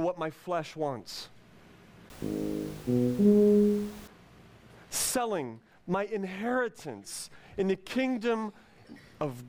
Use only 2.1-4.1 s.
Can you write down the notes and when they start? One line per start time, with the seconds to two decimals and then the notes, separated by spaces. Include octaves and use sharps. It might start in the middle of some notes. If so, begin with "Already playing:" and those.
2.22 G#1
2.87 B2
3.19 G#3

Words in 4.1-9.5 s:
selling my inheritance in the kingdom of